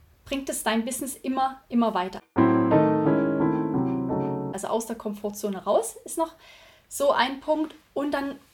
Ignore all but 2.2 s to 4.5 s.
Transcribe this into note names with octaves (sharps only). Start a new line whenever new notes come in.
A2 F#3 C4 E4
D#3 A3 D#4
D#3 G#3 C#4 E4
D#3 A3 C4 E4
C3 F#3 C4 E4
C#3 F#3 A3 D#4